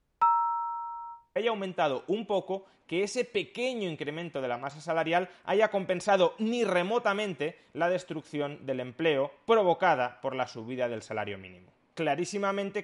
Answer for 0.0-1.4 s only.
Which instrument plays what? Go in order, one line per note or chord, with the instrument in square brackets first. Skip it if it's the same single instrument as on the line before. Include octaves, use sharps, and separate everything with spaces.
[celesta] A#5 E6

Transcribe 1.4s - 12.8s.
haya aumentado un poco, que ese pequeño incremento de la masa salarial haya compensado ni remotamente la destrucción del empleo provocada por la subida del salario mínimo. Clarísimamente,